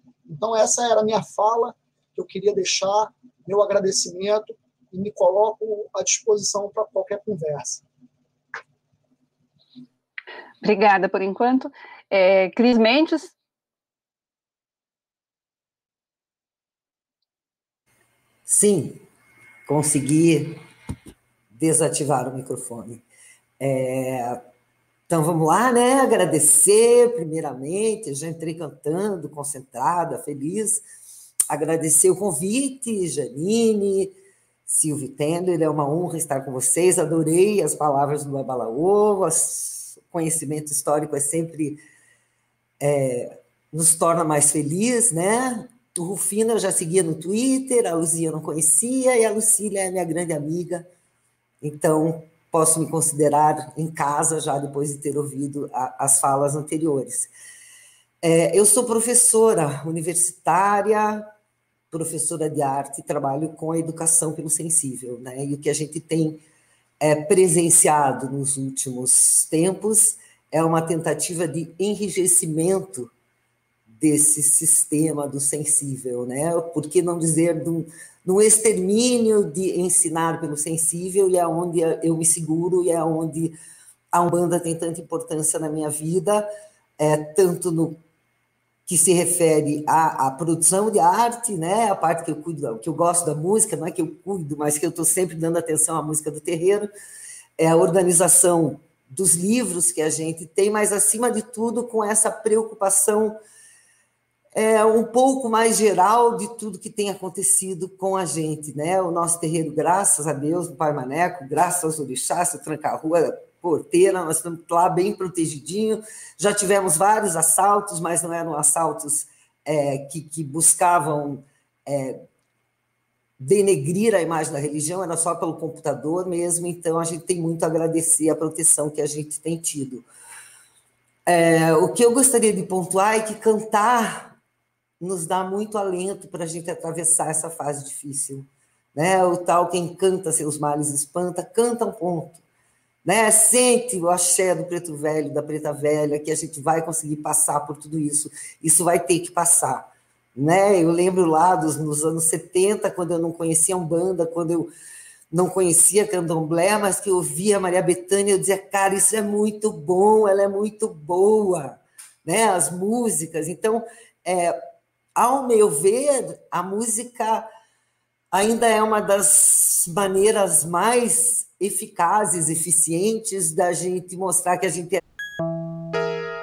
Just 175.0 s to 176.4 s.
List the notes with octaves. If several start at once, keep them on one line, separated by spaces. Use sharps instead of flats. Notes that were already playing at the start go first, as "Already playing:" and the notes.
G#6
E3
G#4 A#4 E5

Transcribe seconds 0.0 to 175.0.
Então, essa era a minha fala, que eu queria deixar, meu agradecimento, e me coloco à disposição para qualquer conversa. Obrigada por enquanto. É, Cris Mendes. Sim, consegui desativar o microfone. É, então vamos lá, né? Agradecer primeiramente, já entrei cantando, concentrada, feliz. Agradecer o convite, Janine, Silvio Tender, é uma honra estar com vocês. Adorei as palavras do Babalaô, o conhecimento histórico é sempre é, nos torna mais feliz, né? O Rufino eu já seguia no Twitter, a Luzia eu não conhecia, e a Lucília é minha grande amiga, então posso me considerar em casa já depois de ter ouvido a, as falas anteriores. É, eu sou professora universitária, professora de arte, trabalho com a educação pelo sensível, né? E o que a gente tem é, presenciado nos últimos tempos é uma tentativa de enrijecimento desse sistema do sensível, né? Por que não dizer de um, extermínio de ensinar pelo sensível e é onde eu me seguro e é onde a Umbanda tem tanta importância na minha vida, é, tanto no que se refere à, à, produção de arte, né, a parte que eu cuido, que eu gosto da música, não é que eu cuido, mas que eu estou sempre dando atenção à música do terreiro, é a organização dos livros que a gente tem, mas acima de tudo com essa preocupação é, um pouco mais geral de tudo que tem acontecido com a gente, né? O nosso terreiro, graças a Deus, no Pai Maneco, graças aos orixás, o tranca-rua, porteira, nós estamos lá bem protegidinho. Já tivemos vários assaltos, mas não eram assaltos é, que, que, buscavam é, denegrir a imagem da religião, era só pelo computador mesmo. Então, a gente tem muito a agradecer a proteção que a gente tem tido. É, o que eu gostaria de pontuar é que cantar nos dá muito alento para a gente atravessar essa fase difícil. Né? O tal quem canta seus males espanta, canta um ponto. Né? Sente o axé do preto velho, da preta velha, que a gente vai conseguir passar por tudo isso. Isso vai ter que passar. Né? Eu lembro lá dos, nos anos 70, quando eu não conhecia Umbanda, quando eu não conhecia Candomblé, mas que eu ouvia Maria Bethânia, eu dizia, cara, isso é muito bom, ela é muito boa, né? As músicas. Então, é, ao meu ver, a música ainda é uma das maneiras mais eficazes, eficientes da gente mostrar que a gente é